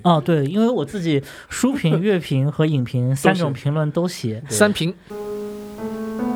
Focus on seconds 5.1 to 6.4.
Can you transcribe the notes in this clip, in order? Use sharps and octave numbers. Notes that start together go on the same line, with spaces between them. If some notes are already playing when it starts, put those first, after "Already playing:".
Already playing: G#3
A3
B3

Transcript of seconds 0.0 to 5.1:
哦，对，因为我自己书评、乐评和影评三种评论都写，三评，